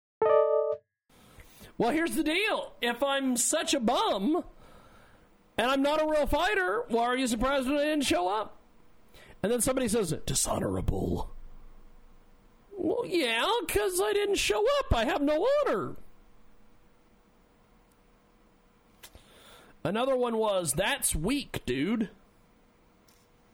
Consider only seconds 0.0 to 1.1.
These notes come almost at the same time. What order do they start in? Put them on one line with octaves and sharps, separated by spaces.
A4 D#5 D5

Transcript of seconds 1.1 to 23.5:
Well, here's the deal. If I'm such a bum and I'm not a real fighter, why are you surprised when I didn't show up? And then somebody says, dishonorable. Well, yeah, because I didn't show up. I have no honor. Another one was, that's weak, dude.